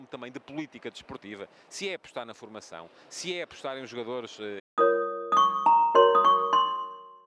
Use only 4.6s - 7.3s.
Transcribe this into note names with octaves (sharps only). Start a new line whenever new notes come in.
F4 A#4 C#5 D#6
D#6
C#6
A#5
F#4 A#4 C#5 C6
D#6
C#6
C6